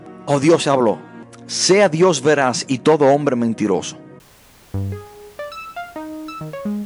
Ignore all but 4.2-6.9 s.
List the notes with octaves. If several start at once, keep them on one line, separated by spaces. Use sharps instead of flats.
G2
G#4
D5
E6
F5
D#4
E6
D#3
C#5
G#3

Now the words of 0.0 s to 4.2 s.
¿O Dios habló? Sea Dios veraz y todo hombre mentiroso.